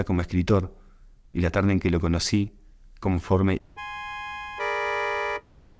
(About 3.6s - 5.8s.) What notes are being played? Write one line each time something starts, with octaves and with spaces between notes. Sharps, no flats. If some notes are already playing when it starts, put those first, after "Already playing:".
G#5 C6
G#4 A#4 D5 B5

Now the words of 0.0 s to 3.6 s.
como escritor, y la tarde en que lo conocí, conforme